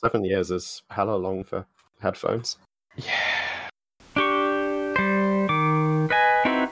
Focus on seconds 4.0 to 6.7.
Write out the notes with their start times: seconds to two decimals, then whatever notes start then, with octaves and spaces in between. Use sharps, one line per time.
4.16 D4 G4 C#6
4.96 G3 C5
5.49 D#3 D6
6.10 B4 D#5 G#5
6.45 C4 D#4 E4 F#4 B4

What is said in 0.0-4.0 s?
Seven years is hella long for headphones. Yeah,